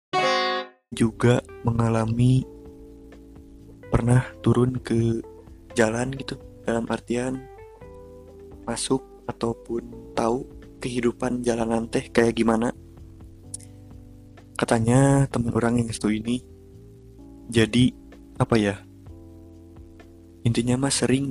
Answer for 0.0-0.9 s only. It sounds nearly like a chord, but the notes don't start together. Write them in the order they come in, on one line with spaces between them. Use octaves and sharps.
F#4 G#3 C4